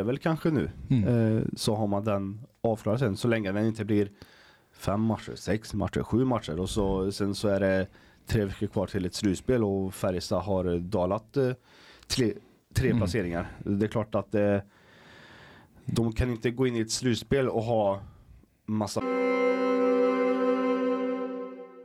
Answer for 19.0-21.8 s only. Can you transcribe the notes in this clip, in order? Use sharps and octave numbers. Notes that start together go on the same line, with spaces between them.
F#3 G3 C4 B4